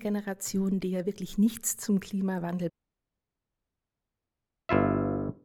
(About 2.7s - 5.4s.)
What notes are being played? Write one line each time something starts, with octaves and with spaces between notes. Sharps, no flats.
G1 E4 F4 E5